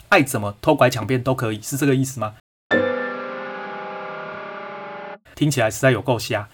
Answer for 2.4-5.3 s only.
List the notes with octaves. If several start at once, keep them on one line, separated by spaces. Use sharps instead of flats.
G3 G#3 B3 C5 A6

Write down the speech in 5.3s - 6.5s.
听起来实在有够瞎。